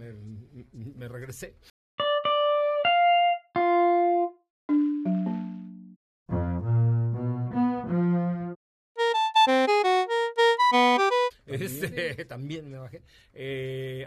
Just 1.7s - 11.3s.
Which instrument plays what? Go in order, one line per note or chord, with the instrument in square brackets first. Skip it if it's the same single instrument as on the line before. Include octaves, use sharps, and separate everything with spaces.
[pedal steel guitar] D5
D5
F5
F4
[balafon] D4
F#3
A#3
[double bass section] F2
A#2
B2
B3
F3
[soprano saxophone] A#4
A5
A5
C4
G#4
F#4
A#4
A#4
B5
B3
G4
B4